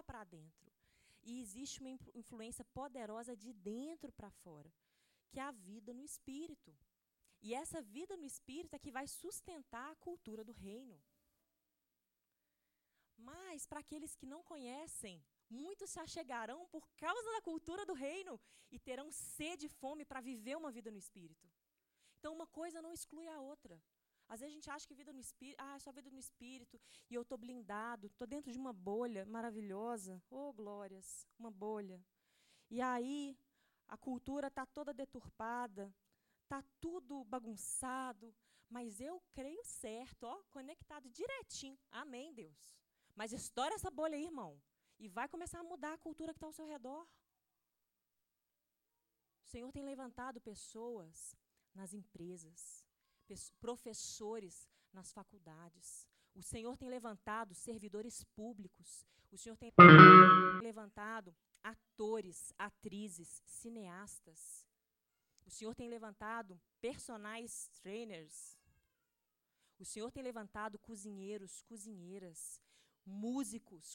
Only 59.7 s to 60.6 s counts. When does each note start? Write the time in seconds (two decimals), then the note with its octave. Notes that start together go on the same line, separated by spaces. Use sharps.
59.79 F3
59.89 D#3
59.98 F#3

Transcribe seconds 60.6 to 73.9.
levantado atores, atrizes, cineastas. O Senhor tem levantado personagens trainers. O Senhor tem levantado cozinheiros, cozinheiras, músicos,